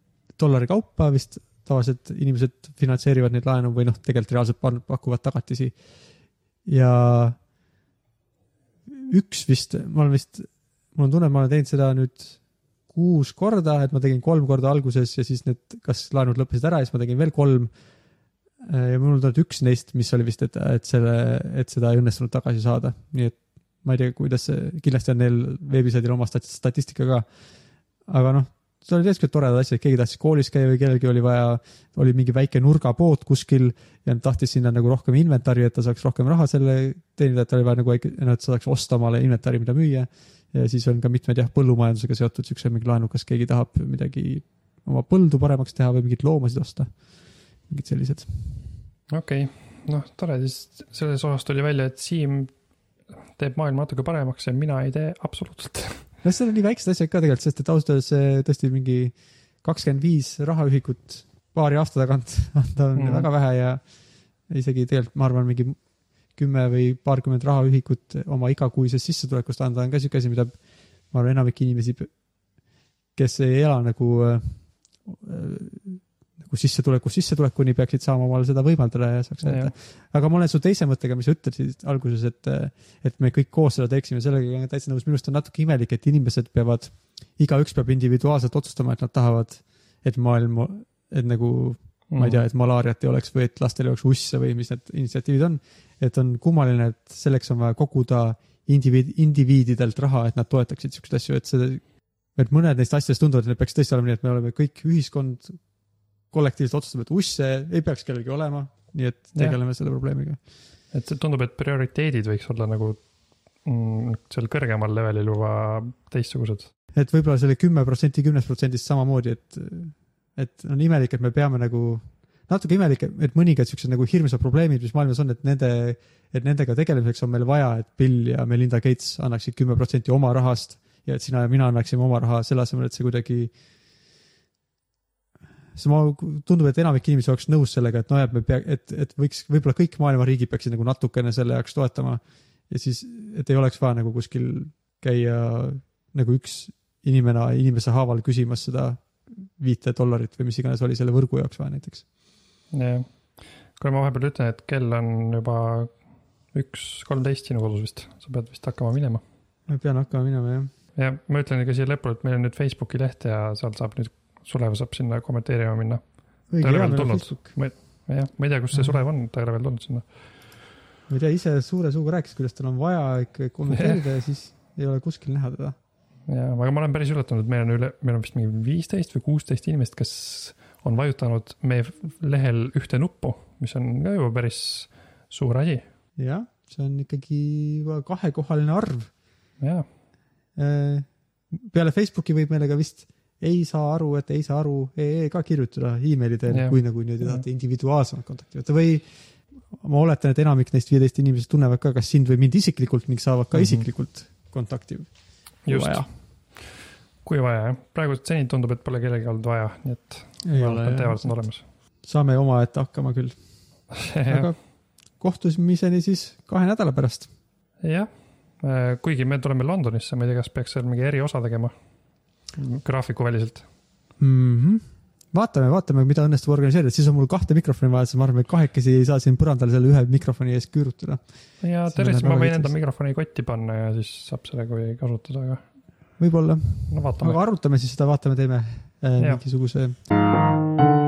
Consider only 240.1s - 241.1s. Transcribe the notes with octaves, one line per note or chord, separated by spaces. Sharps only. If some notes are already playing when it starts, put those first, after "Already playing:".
Already playing: G#2 F3 F5
D#3
D3 F#5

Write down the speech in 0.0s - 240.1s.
dollari kaupa vist tavaliselt inimesed finantseerivad neid laenu või noh, tegelikult reaalselt pakuvad tagatisi. ja üks vist, ma olen vist, mul on tunne, et ma olen teinud seda nüüd kuus korda, et ma tegin kolm korda alguses ja siis need, kas laenud lõppesid ära ja siis ma tegin veel kolm. ja mul tulnud üks neist, mis oli vist, et, et selle, et seda ei õnnestunud tagasi saada, nii et ma ei tea, kuidas see, kindlasti on neil veebisaidil oma stat- statistika ka. aga noh, see oli tegelikult toredad asjad, keegi tahtis koolis käia või kellelgi oli vaja, oli mingi väike nurgapood kuskil ja tahtis sinna nagu rohkem inventari, et ta saaks rohkem raha selle teenida, et tal oli vaja nagu väike, et ta saaks osta omale inventari, mida müüa. ja siis on ka mitmed jah, põllumajandusega seotud siukse mingi laenud, kas keegi tahab midagi oma põldu paremaks teha või mingeid loomasid osta. mingid sellised. okei, noh, tore, siis selles osas tuli välja, et Siim teeb maailma natuke paremaks ja mina ei tee absoluutselt. noh, seal on nii väiksed asjad ka tegelikult, sest et ausalt öeldes tõesti mingi kakskümmend viis rahaühikut paari aasta tagant anda on mm. väga vähe ja isegi tegelikult ma arvan, mingi kümme või paarkümmend rahaühikut oma igakuisest sissetulekust anda on ka sihuke asi, mida ma arvan, enamik inimesi, kes ei ela nagu nagu sissetulekust sissetulekuni peaksid saama omale seda võimaldada ja saaks näidata. aga ma olen su teise mõttega, mis sa ütlesid alguses, et, et me kõik koos seda teeksime, sellega olen täitsa nõus, minu arust on natuke imelik, et inimesed peavad, igaüks peab individuaalselt otsustama, et nad tahavad, et maailm, et nagu ma ei tea, et malaariat ei oleks või et lastel ei oleks usse või mis need initsiatiivid on. et on kummaline, et selleks on vaja koguda indiviid, indiviididelt raha, et nad toetaksid siukseid asju, et see, et mõned neist asjadest tunduvad, et need peaks tõesti olema nii, et me oleme kõik ühiskond kollektiivselt otsustab, et usse ei peaks kellelgi olema, nii et tegeleme selle probleemiga. et see tundub, et prioriteedid võiks olla nagu mm, seal kõrgemal levelil juba teistsugused. et võib-olla selle kümme protsenti kümnest protsendist samamoodi, et, et on imelik, et me peame nagu, natuke imelik, et mõningad siuksed nagu hirmsad probleemid, mis maailmas on, et nende, et nendega tegelemiseks on meil vaja, et Bill ja Melinda Gates annaksid kümme protsenti oma rahast ja et sina ja mina annaksime oma raha selle asemel, et see kuidagi siis ma, tundub, et enamik inimesi oleks nõus sellega, et noh, et me pea, et, et võiks, võib-olla kõik maailma riigid peaksid nagu natukene selle jaoks toetama. ja siis, et ei oleks vaja nagu kuskil käia nagu üks inimene, inimese haaval küsimas seda viite dollarit või mis iganes oli selle võrgu jaoks vaja näiteks. jah, kuule ma vahepeal ütlen, et kell on juba üks kolmteist sinu kodus vist, sa pead vist hakkama minema. ma pean hakkama minema jah. ja ma ütlen ka siia lõpule, et meil on nüüd Facebooki leht ja seal saab nüüd, Sulev saab sinna kommenteerima minna. Ta ei ole veel tulnud. Facebook. jah, ma ei tea, kus see. Sulev on, ta ei ole veel tulnud sinna. ma ei tea, ise suure suuga rääkis, kuidas tal on vaja ikka kommenteerida ja siis ei ole kuskil näha teda. ja, aga ma olen päris üllatunud, meil on üle, meil on vist mingi viisteist või kuusteist inimest, kes on vajutanud meie lehel ühte nuppu, mis on ka juba päris suur asi. jah, see on ikkagi juba kahekohaline arv. ja, peale Facebooki võib meile ka vist ei saa aru, et ei saa aru ee ka kirjutada emaili teel kui nagu niimoodi tahate individuaalsemalt kontakti võtta. Või ma oletan, et enamik neist viieteist inimesest tunnevad ka kas sind või mind isiklikult ning saavad ka Mhm. isiklikult kontakti. just, kui vaja jah, praegu seni tundub, et pole kellelgi olnud vaja, nii et nad teavad, ole et, on olemas. saame omaette hakkama küll, aga kohtumiseni siis kahe nädala pärast. jah, kuigi me tuleme Londonisse, ma ei tea, kas peaks seal mingi eriosa tegema, graafikuväliselt. mm. -hmm. vaatame, vaatame, mida õnnestub organiseerida, siis on mul kahte mikrofoni vaja, sest ma arvan, et kahekesi ei saa siin põrandal selle ühe mikrofoni ees küürutada. ja tervist, ma võin enda mikrofoni kotti panna ja siis saab sellega kasutada, aga võib-olla, no aga. arutame siis seda, vaatame, teeme äh, mingisuguse,